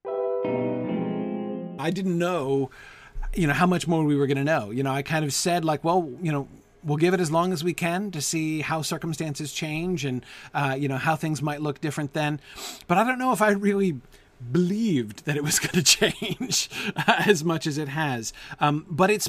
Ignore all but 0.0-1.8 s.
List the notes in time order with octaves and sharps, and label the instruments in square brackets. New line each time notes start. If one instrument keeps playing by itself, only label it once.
[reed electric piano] G4 B4 E5
[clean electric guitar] B2 G3 D#4
[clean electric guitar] F3 G#3 C4 [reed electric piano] F#3 A3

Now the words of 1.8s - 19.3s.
I didn't know, you know, how much more we were going to know. You know, I kind of said like, well, you know, we'll give it as long as we can to see how circumstances change and uh, you know how things might look different then. But I don't know if I really believed that it was going to change as much as it has. Um, but it's